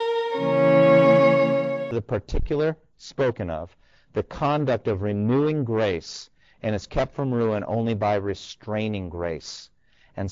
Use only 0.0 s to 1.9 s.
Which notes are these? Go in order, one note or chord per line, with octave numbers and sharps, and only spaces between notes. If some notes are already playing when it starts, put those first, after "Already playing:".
Already playing: A#4
C#3 E3 A#3 C#4 C#5